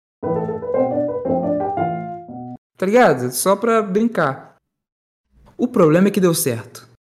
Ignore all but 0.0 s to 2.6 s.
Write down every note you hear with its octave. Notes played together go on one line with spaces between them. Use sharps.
A2 E3 B4
A4
A4
B4
B2 C4 C5
D4 D5
B4
A2 F3 C4 C5
D4 D5
G4 G5
A2 E3 F4 F5
B2